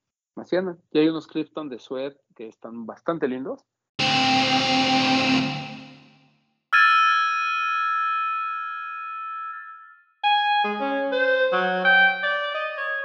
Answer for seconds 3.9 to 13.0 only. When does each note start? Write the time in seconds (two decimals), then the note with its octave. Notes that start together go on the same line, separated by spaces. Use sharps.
3.99 D2 C4
6.73 E6 F6 G#6 A6 D#7
10.24 G#5
10.64 G#3
10.80 C#4
11.12 C5
11.52 F#3
11.85 G5
12.23 D5
12.54 D#5
12.78 C#5